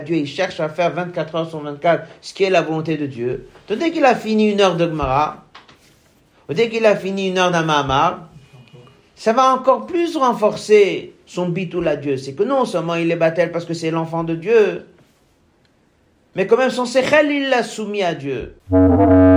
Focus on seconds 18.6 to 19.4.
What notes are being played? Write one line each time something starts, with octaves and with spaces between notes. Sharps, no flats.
F#2
F2
G2
F#2